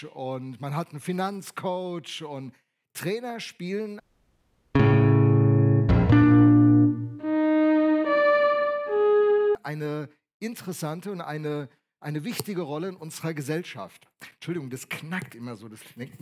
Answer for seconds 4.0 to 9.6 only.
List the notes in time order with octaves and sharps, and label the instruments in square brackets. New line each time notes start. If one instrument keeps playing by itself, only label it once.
[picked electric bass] A2 C#3
A#1 F2
A#2 D4
[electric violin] D#4
D5
G#4